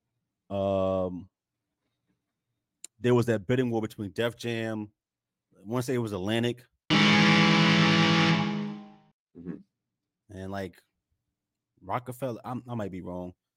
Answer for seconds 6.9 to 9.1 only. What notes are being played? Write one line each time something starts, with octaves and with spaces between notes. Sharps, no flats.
D#3 E3 G#3 C#4